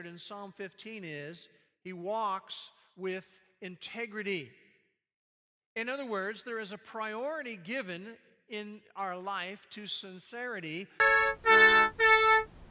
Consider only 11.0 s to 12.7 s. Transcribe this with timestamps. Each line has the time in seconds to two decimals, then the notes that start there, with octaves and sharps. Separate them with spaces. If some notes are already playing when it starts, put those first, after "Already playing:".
Already playing: A4 C#5
11.46 G#3 D#4 F#4 A4
12.00 A4